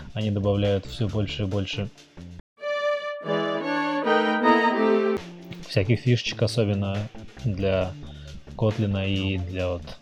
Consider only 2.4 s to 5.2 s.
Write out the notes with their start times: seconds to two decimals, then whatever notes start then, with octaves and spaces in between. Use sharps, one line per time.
2.60 D5
3.24 E3 G#3 D5
3.63 D4 C#5
4.05 A3 D#4 A#4 B4 G5
4.41 A#3 B3 E4 A4 D#5 A#5
4.71 A3 C4 G4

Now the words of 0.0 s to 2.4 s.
они добавляют все больше и больше